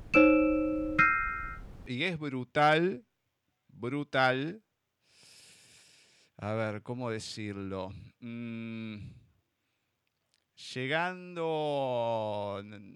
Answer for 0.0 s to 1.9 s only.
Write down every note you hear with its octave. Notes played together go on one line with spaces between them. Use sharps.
D#4 C5 C#5 E6 D7 E7
E6 F6 G6 A#6 C7 D#7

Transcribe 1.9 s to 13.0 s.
y es brutal, brutal. A ver, ¿cómo decirlo? Mm, llegando